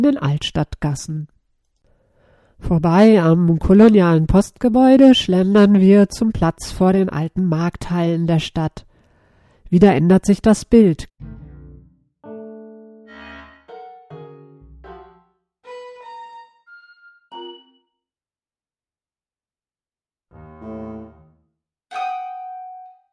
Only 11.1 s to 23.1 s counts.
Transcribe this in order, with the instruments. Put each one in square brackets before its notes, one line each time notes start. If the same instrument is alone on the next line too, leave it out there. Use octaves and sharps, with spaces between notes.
[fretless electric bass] G1 C3 D#3 A3
B1 F2 D3
[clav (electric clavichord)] A3 D4
[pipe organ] D2 C#4 D#5
[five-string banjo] A4 A#4 F#5
[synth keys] D3 D#3 C#4 [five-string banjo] F#4 G#4 A#4
[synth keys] B1
[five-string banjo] F3 F#4 G4 [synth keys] C6 E6
[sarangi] B4
A#5
[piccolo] F6
[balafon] C4 F4 A#4 [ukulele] A#5 [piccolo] F#7
[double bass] D#2
[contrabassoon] A2
[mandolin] F#5 G5 C#6 D#6